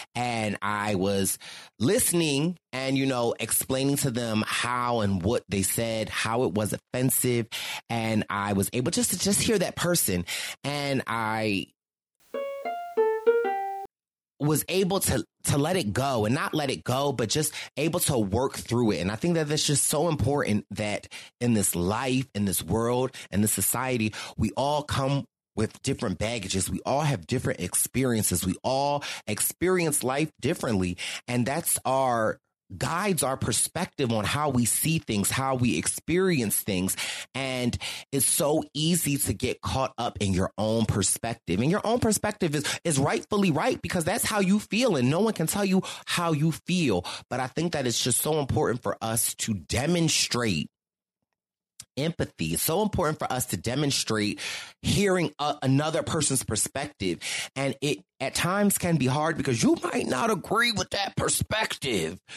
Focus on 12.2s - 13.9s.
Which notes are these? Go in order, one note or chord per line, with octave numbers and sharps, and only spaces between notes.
C#5
F5
A4
A#4
G4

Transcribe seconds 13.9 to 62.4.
was able to to let it go and not let it go, but just able to work through it. And I think that that's just so important that in this life, in this world, in this society, we all come with different baggages. We all have different experiences. We all experience life differently. And that's our guides our perspective on how we see things, how we experience things. And it's so easy to get caught up in your own perspective. And your own perspective is, is rightfully right because that's how you feel and no one can tell you how you feel. But I think that it's just so important for us to demonstrate empathy. It's so important for us to demonstrate hearing a, another person's perspective. And it at times can be hard because you might not agree with that perspective.